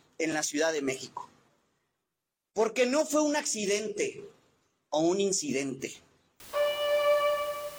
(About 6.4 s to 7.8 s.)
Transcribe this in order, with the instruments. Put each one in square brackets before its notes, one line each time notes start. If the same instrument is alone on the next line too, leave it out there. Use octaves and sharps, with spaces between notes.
[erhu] D5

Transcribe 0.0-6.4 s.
en la Ciudad de México. Porque no fue un accidente o un incidente.